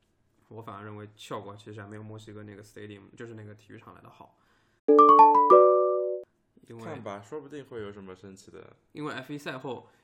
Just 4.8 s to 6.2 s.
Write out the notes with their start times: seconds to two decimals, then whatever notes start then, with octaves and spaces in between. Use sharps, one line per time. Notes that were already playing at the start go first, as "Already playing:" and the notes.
4.88 D4 A4 D5
4.99 D6
5.09 C#6
5.19 A5
5.35 B5
5.50 F#4 B4 D5 D6